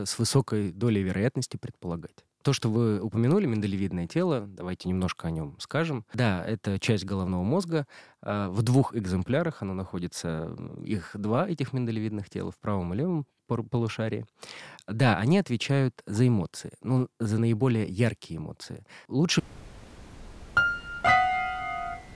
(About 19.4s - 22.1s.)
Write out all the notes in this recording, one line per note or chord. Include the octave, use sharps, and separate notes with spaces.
F6
F5 F#5 D#6 B6